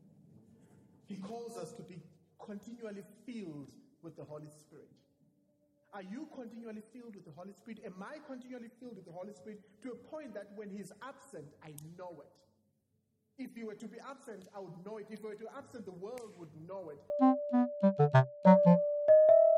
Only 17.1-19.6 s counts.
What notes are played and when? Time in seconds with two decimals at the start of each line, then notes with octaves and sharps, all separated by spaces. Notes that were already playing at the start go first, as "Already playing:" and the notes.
Already playing: D5
17.21 C4
17.53 B3
17.83 G3
17.99 D3
18.14 C3
18.45 F#3 D5
18.66 F3
19.08 D#5
19.29 E5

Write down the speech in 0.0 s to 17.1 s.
He calls us to be continually filled with the Holy Spirit. Are you continually filled with the Holy Spirit? Am I continually filled with the Holy Spirit to a point that when He's absent, I know it? If He were to be absent, I would know it. If He were to be absent, the world would know it.